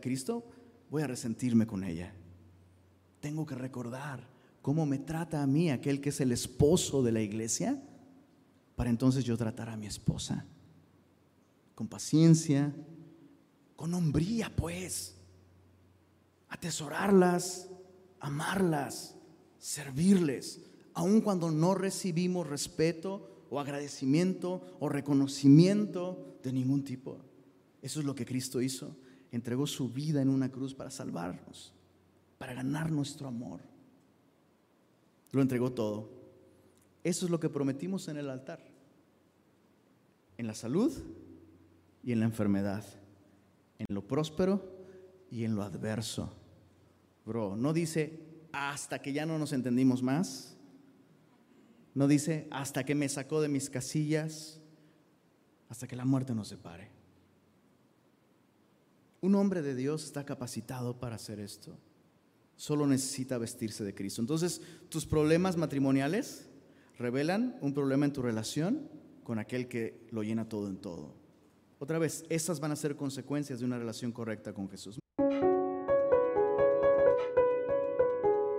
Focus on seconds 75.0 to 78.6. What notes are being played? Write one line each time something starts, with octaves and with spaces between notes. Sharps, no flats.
C#4
F#4
C#5
B4
G#4
C#5
C#5
C#5
B4
B4
C#5
B4
G#4